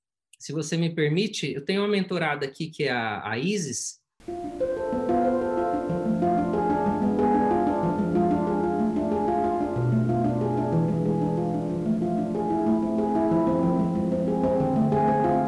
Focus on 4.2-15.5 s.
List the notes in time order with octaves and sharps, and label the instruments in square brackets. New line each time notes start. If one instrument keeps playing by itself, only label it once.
[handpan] F4
D4
C5
A4
B3
F4
C5
A4
F4
D4
F3
A3
F4
D4
G#4
D4
G#3
B3
G#4
D4
F4
D4
F3
G#3
F4
D4
G#4
F4
A3
D4
G#4
F4
F4
D4
B2
A3
F4
D4
G#4
D4
E3
G#3
G#4
D4
F4
D4
F3
A3
F4
D4
G#4
E4
A3
C4
G#4
E4
F3
C4
F3
G#3
F3
C4
G#4
C4
D3
A3
G#4
C4
F4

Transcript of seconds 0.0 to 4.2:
se você me permite, eu tenho uma mentorada aqui que é a, a Isis,